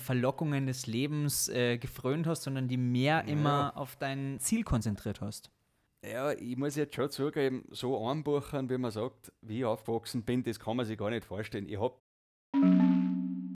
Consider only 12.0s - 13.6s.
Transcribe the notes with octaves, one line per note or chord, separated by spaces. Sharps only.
C#4
F#3
B3
C4